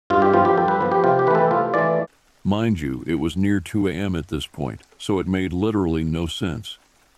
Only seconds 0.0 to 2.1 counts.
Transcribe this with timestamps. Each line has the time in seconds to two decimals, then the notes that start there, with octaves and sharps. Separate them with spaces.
0.10 G2 F4
0.22 G4
0.33 F3 B3 F4
0.45 G4
0.57 G2 A4
0.68 B4
0.81 F3 B3
0.92 G4
1.04 C3 F4
1.19 G4
1.27 E3 B4
1.31 A3 A4
1.51 C3 F4
1.74 E3 A3 D5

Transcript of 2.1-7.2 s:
Mind you, it was near 2 a.m. at this point, so it made literally no sense.